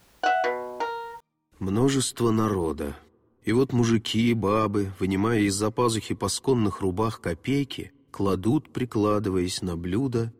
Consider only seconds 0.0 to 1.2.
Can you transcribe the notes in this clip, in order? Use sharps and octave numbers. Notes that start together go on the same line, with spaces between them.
E5 F#5
B2
A#4